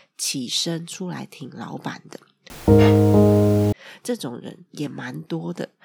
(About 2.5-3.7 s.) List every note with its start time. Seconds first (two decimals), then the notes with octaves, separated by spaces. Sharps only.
2.67 G#2 A#4
3.14 G#3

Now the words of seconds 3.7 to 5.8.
这种人也蛮多的。